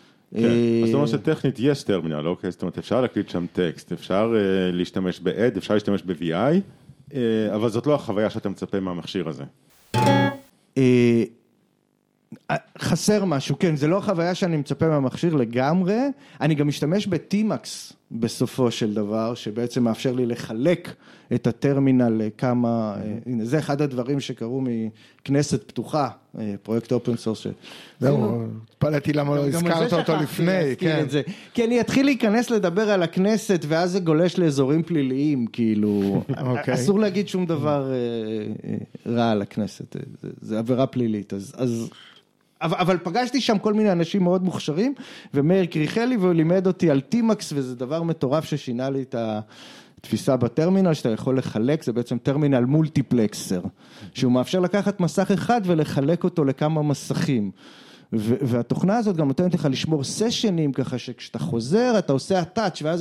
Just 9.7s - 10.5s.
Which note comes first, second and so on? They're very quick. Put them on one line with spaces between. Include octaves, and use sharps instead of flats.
B2 G2 G3 C#4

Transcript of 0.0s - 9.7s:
כן, אז זאת אומרת שטכנית יש טרמינל, אוקיי? זאת אומרת אפשר להקליט שם טקסט, אפשר אה, להשתמש ב-Ad, אפשר להשתמש ב-VI, אה, אבל זאת לא החוויה שאתה מצפה מהמכשיר הזה.